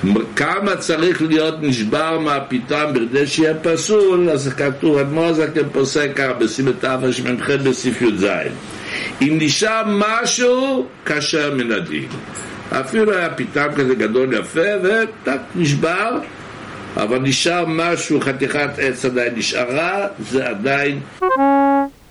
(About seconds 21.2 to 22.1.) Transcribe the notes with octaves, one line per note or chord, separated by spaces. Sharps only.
F#4
C5
C#4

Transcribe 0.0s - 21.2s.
כמה צריך להיות נשבר מהפיתם בכדי שיהיה פסול, אז כתוב, אדמו"ר זקן פוסק כך בסימן תרמ"ח בסעיף י"ז. אם נשאר משהו, כשר מן הדין. אפילו היה פיתם כזה גדול יפה, וטק, נשבר, אבל נשאר משהו, חתיכת עץ עדיין נשארה, זה עדיין